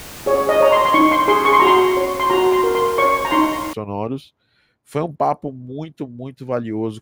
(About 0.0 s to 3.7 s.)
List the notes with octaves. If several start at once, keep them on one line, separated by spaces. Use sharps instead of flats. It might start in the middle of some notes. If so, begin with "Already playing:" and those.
G#4 C#5
D#5
C#5 A#5
C6
C6
D#4 C#6
C6
G#4 C6
C#6
C6
F#4 A#5
C6
C#5
C6
F#4 A#5
C6
A#4
C6
C#5 C#6
A#5
D#4 C6